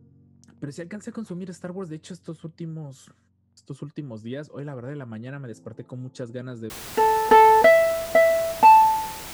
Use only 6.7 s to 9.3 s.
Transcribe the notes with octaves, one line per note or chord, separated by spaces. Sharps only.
A4
A4
E5
E5
A5